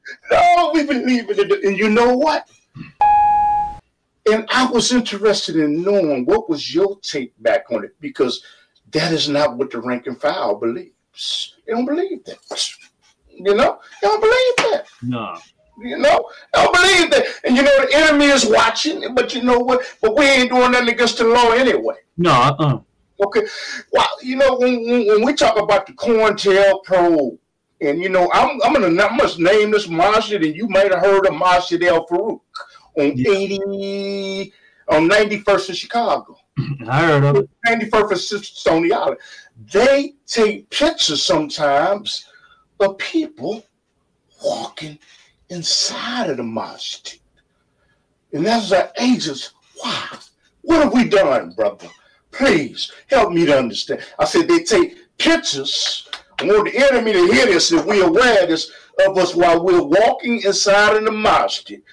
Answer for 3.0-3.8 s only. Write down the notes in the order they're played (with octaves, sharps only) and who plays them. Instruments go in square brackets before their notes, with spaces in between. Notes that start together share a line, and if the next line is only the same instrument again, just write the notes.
[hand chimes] G#5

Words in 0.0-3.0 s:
No, we believe in it. And you know what?